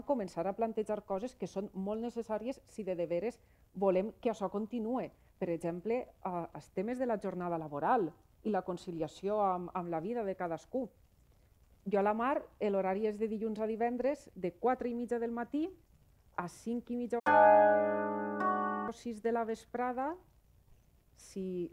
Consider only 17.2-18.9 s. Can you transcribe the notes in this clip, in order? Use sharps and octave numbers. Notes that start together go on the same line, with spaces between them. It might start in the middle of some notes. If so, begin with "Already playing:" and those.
G#2 D4 F#5 G#5
F#4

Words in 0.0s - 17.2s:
començar a plantejar coses que són molt necessàries si de deberes volem que això continue. Per exemple, eh, els temes de la jornada laboral i la conciliació amb, amb la vida de cadascú. Jo a la mar, l'horari és de dilluns a divendres, de 4 i mitja del matí a 5 i mitja